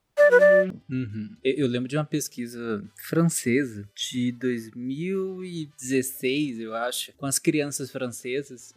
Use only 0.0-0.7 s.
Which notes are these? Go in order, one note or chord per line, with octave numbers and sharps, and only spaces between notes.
F#3 D5
B4
D5